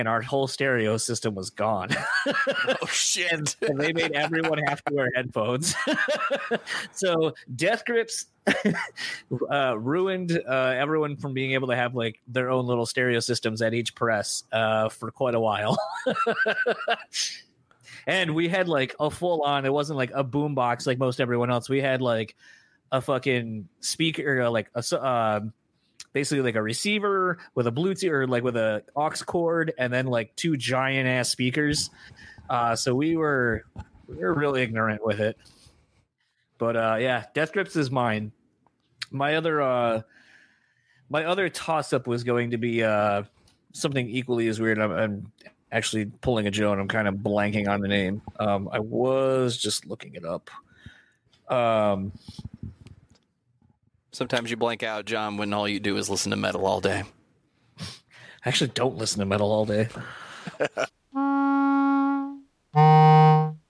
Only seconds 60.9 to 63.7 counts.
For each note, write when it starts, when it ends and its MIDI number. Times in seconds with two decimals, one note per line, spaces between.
61.15 62.41 61
62.76 63.51 51